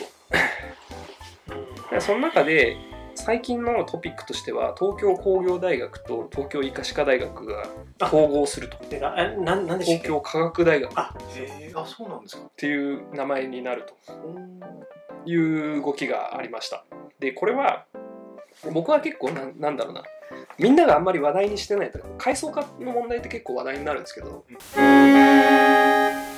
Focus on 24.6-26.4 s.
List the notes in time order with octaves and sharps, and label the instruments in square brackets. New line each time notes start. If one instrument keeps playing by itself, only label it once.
[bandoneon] D2 G#4 [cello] C#4
[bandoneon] G#4 D#5 G5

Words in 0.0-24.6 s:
うんでその中で最近のトピックとしては東京工業大学と東京医科歯科大学が統合すると。でなえななんでしたっけ？東京科学大学。っあ。へえ、あ、そうなんですか。ていう名前になると。いう動きがありました。でこれは僕は結構ななんだろうな。みんながあんまり話題にしてない階層化の問題って結構話題になるんですけど